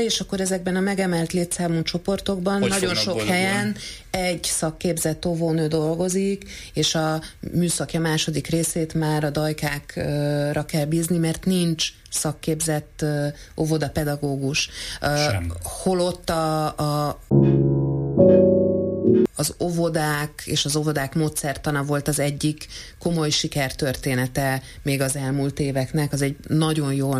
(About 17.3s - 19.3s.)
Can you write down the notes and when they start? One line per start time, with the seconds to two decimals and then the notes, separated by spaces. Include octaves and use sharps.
17.31 C#2 C#3 E3
18.17 G2 E3 B3 F#4 C#5
19.02 B2 F#3 A3 E4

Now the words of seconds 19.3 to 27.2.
az óvodák és az óvodák módszertana volt az egyik komoly sikertörténete még az elmúlt éveknek. Az egy nagyon jól